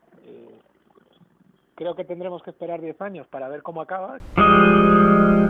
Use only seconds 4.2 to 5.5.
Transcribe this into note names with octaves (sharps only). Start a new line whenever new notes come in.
F3 G3 G#3 D#5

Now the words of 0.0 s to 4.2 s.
Eh, creo que tendremos que esperar 10 años para ver cómo acaba.